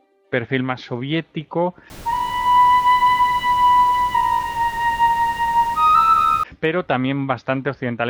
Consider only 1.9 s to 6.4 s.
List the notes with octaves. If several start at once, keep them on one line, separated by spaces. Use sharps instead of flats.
A#5
B5
A#5
D#6
E6
D#6